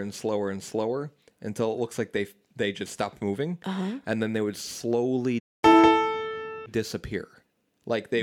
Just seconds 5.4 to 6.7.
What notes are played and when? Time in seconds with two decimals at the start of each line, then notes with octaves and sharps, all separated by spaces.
5.64 E4 A4
5.84 A4